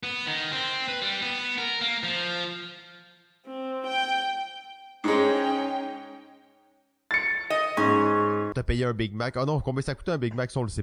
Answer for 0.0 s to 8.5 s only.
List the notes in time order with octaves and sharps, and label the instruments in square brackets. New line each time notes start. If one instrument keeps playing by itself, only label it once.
[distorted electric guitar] B3
D#3
C4
B4
G3
B3
A#4
A#3
F3
[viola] C4
G5
[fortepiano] G#2 G#3 [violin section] C#4 D#4 G5
[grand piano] A6 C#7
[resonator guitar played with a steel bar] D#5
[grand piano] G#2 [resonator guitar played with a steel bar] C#4